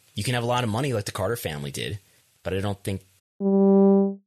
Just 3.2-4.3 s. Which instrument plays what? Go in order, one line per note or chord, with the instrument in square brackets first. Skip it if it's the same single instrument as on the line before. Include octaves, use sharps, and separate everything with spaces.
[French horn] G3